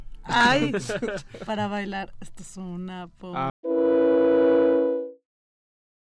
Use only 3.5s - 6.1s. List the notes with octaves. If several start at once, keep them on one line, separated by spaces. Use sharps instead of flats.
C#4 E4 A#4 B4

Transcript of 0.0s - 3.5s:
Ay, para bailar, esto es una bomba.